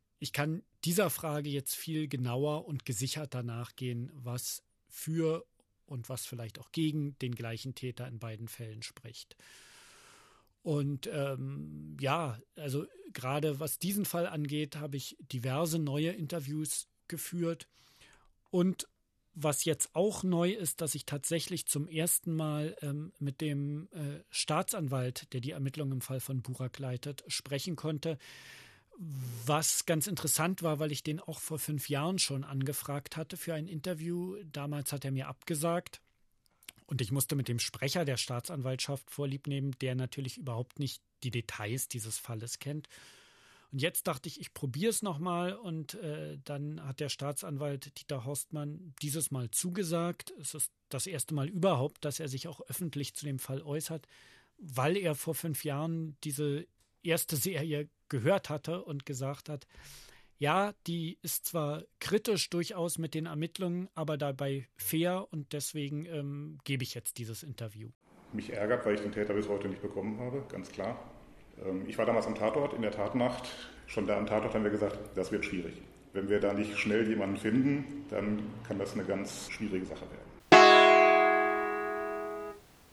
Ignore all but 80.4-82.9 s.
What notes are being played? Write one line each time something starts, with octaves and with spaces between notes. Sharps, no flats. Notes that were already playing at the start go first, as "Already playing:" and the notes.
G#3 E4 F#4